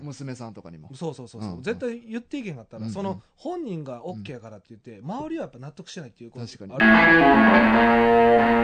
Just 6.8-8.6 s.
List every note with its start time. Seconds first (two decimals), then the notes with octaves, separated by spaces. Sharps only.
6.81 A2
6.94 E3
7.07 E3
7.21 C#3
7.33 A2
7.47 G2
7.54 A#2
7.60 A2
7.73 A#2
8.39 A#2